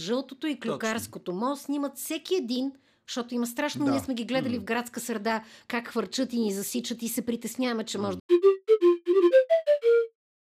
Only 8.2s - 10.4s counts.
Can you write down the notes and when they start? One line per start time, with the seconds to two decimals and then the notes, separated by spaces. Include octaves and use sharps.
8.29 F4
8.42 G4
8.68 A4
8.81 F4
9.06 F4
9.14 G4
9.21 F4
9.32 C5
9.50 E5
9.67 D5
9.83 A#4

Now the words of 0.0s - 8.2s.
Жълтото и клюкарското. Може снимат всеки един, защото има страшно. Да. Ние сме ги гледали mm. в градска среда, как хвърчат и ни засичат и се притесняваме, че може mm.